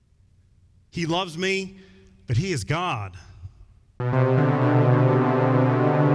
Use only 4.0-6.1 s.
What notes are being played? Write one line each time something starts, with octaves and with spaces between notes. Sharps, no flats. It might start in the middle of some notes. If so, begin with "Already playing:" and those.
Already playing: B2
C3
D3
B2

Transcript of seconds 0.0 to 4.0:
He loves me, but He is God.